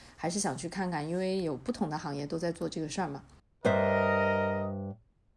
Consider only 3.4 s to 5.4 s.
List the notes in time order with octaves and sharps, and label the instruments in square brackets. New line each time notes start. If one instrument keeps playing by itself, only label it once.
[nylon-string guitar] G2 C5 E5 [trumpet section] A#4 D#5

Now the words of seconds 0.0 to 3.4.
还是想去看看，因为有不同的行业都在做这个事儿嘛，